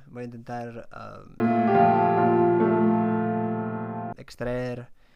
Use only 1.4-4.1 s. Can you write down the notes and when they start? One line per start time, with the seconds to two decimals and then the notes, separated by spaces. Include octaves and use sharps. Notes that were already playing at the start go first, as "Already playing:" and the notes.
Already playing: A#2 A3 F4
1.67 G4
1.74 F3 F4
2.17 A#2 F4
2.60 A3